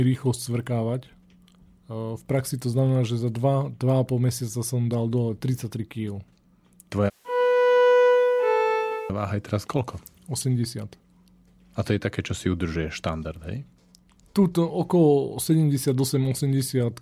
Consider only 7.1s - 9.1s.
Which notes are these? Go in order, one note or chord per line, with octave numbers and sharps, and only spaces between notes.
B4
A4